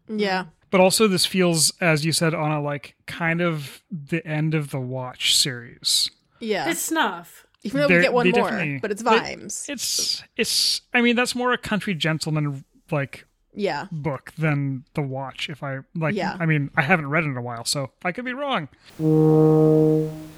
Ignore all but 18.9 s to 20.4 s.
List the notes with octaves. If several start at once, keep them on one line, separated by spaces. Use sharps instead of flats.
D#3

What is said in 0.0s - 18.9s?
Yeah. But also, this feels, as you said, Anna, like kind of the end of the Watch series. Yeah. It's snuff. Even though They're- we get one more, but it's but Vimes. It's it's. I mean, that's more a country gentleman like yeah. book than the Watch. If I like, Yeah. I mean, I haven't read it in a while, so I could be wrong.